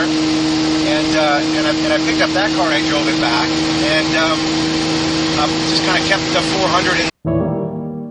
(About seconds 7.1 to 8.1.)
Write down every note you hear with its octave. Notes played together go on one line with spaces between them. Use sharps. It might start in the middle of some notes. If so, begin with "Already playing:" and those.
D#2 A2 E3 E4 C#5 D5
D#3 G3 A#3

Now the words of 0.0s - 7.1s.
and uh, and, I, and I picked up that car and I drove it back, and um, uh, just kind of kept the 400 in